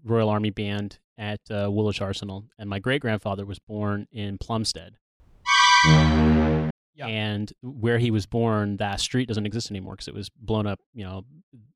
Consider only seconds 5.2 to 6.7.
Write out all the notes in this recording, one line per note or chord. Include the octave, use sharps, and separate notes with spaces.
B5 C#6 D6 G6 B6
D#2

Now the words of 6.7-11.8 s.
Yeah. And where he was born, that street doesn't exist anymore because it was blown up. You know,